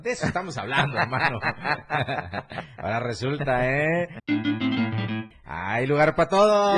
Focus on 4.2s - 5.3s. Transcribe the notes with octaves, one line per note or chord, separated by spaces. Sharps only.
A2 D4
A2 D4
A2 C4
C4
A2 A#3
A2
G3
A2